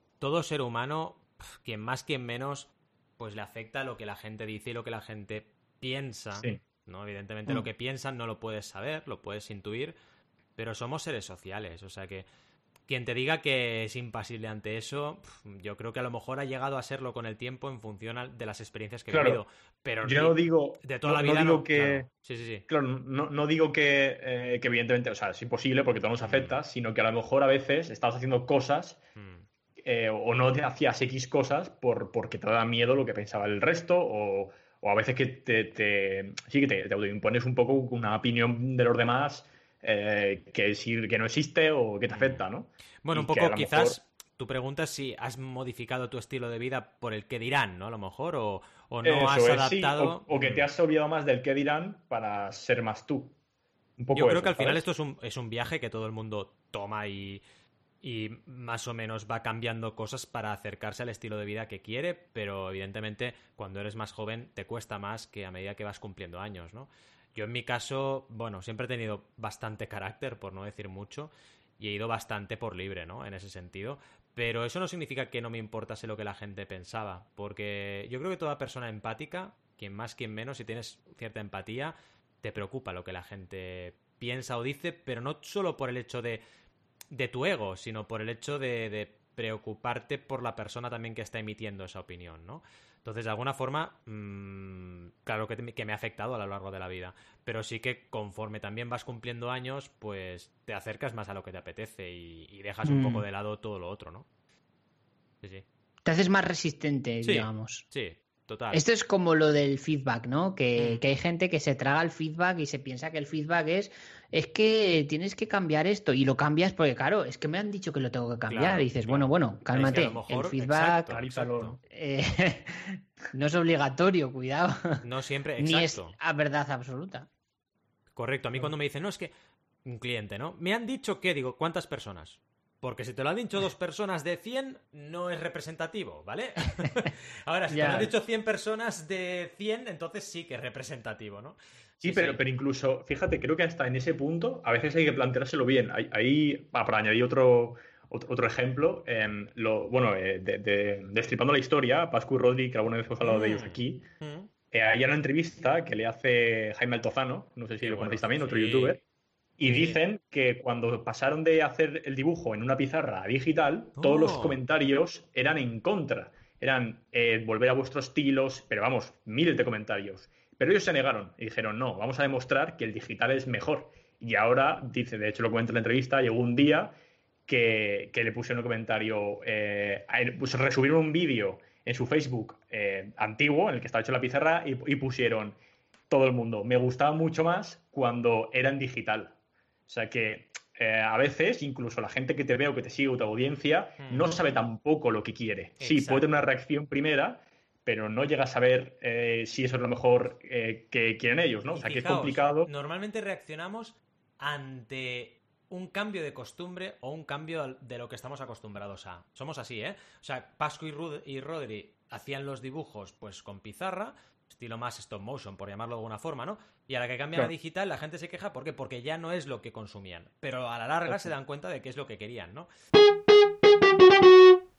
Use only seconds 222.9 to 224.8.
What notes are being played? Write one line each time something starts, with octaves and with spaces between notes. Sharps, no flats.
G#4
G#4
G#4
G4
F#4
G4
F#4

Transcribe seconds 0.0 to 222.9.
todo ser humano, quien más, quien menos, pues le afecta lo que la gente dice y lo que la gente piensa. Sí. ¿no? Evidentemente Mm. lo que piensan no lo puedes saber, lo puedes intuir, pero somos seres sociales. O sea que quien te diga que es impasible ante eso, yo creo que a lo mejor ha llegado a serlo con el tiempo en función de las experiencias que he vivido. Pero Yo no digo, de toda no- la no vida digo no, que, claro. Sí, sí, sí. Claro, no, no digo que, eh, que evidentemente, o sea, es imposible porque todo nos afecta, sino que a lo mejor a veces estás haciendo cosas Mm. eh, o no te hacías X cosas por, porque te da miedo lo que pensaba el resto o, o a veces que te, te- sí que te, te autoimpones un poco una opinión de los demás eh, que, sí- que no existe o que te afecta, ¿no? Bueno, un Y poco quizás tu pregunta es si has modificado tu estilo de vida por el que dirán, ¿no? A lo mejor, o, o no Eso has es, sí, adaptado. o, o que te has olvidado más del que dirán para ser más tú. Un poco Yo creo eso, que al final esto es un, es un viaje que todo el mundo toma y, y más o menos va cambiando cosas para acercarse al estilo de vida que quiere, pero evidentemente cuando eres más joven te cuesta más que a medida que vas cumpliendo años, ¿no? Yo en mi caso, bueno, siempre he tenido bastante carácter, por no decir mucho, y he ido bastante por libre, ¿no? En ese sentido. Pero eso no significa que no me importase lo que la gente pensaba, porque yo creo que toda persona empática, quien más, quien menos, si tienes cierta empatía, te preocupa lo que la gente piensa o dice, pero no solo por el hecho de, de tu ego, sino por el hecho de, de preocuparte por la persona también que está emitiendo esa opinión, ¿no? Entonces, de alguna forma, mmm, claro que, te- que me ha afectado a lo largo de la vida, pero sí que conforme también vas cumpliendo años, pues te acercas más a lo que te apetece y, y dejas un Mm. poco de lado todo lo otro, ¿no? Sí, sí. Te haces más resistente, Sí. digamos. Sí, total. Esto es como lo del feedback, ¿no? Que, Mm. que hay gente que se traga el feedback y se piensa que el feedback es, es que tienes que cambiar esto y lo cambias porque, claro, es que me han dicho que lo tengo que cambiar. Claro, y dices, claro. bueno, bueno, Es cálmate. que mejor- el feedback exacto, exacto. eh, no es obligatorio, cuidado. No siempre, Ni es exacto. a verdad absoluta. Correcto, a mí cuando me dicen, no, es que un cliente, ¿no? Me han dicho que, digo, ¿cuántas personas? Porque si te lo han dicho dos personas de 100, no es representativo, ¿vale? Ahora, si Ya. te lo han dicho 100 personas de 100, entonces sí que es representativo, ¿no? Sí, pero, pero incluso, fíjate, creo que hasta en ese punto a veces hay que planteárselo bien. Ahí, ah, para añadir otro, otro, otro ejemplo, em, lo, bueno, eh, de, de- destripando la historia, Pascu y Rodri, que alguna vez hemos hablado de ellos Mm. aquí, Mm. eh, hay una entrevista que le hace Jaime Altozano, no sé si lo bueno, conocéis también, otro youtuber, y dicen que cuando pasaron de hacer el dibujo en una pizarra a digital, todos los Oh. comentarios eran en contra. Eran eh, volver a vuestros estilos, pero vamos, miles de comentarios. Pero ellos se negaron y dijeron, no, vamos a demostrar que el digital es mejor. Y ahora, dice, de hecho lo comenta en la entrevista, llegó un día que, que le pusieron un comentario, eh, pues resubieron un vídeo en su Facebook eh, antiguo, en el que estaba hecho la pizarra, y, y pusieron todo el mundo, me gustaba mucho más cuando era en digital. O sea que eh, a veces incluso la gente que te ve o que te sigue o tu audiencia Mm. no sabe tampoco lo que quiere. Sí, puede tener una reacción primera, pero no llega a saber eh, si eso es lo mejor eh, que quieren ellos, ¿no? O sea, que es complicado. Normalmente reaccionamos ante un cambio de costumbre o un cambio de lo que estamos acostumbrados a. Somos así, ¿eh? O sea, Pascu y, Rud- y Rodri hacían los dibujos pues con pizarra, estilo más stop motion, por llamarlo de alguna forma, ¿no? Y a la que cambian a Claro. digital, la gente se queja, ¿por qué? Porque ya no es lo que consumían. Pero a la larga se dan cuenta de que es lo que querían, ¿no?